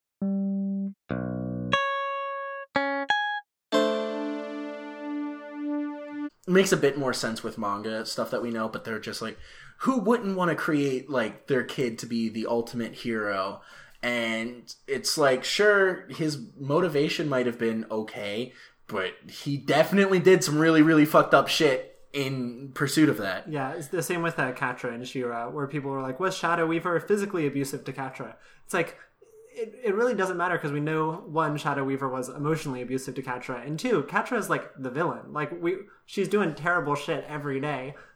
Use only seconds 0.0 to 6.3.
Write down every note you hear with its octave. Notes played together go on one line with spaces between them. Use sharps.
G3
B1
C#5
C#4
G#5
A3 D4 C5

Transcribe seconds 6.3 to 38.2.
makes a bit more sense with manga stuff that we know. But they're just like, who wouldn't want to create like their kid to be the ultimate hero? And it's like, sure, his motivation might have been okay, but he definitely did some really, really fucked up shit in pursuit of that. Yeah, it's the same with uh, Catra and She-Ra, where people were like, "Was Shadow Weaver physically abusive to Catra?" It's like it, it really doesn't matter because we know one Shadow Weaver was emotionally abusive to Catra, and two, Catra is like the villain. Like we, she's doing terrible shit every day.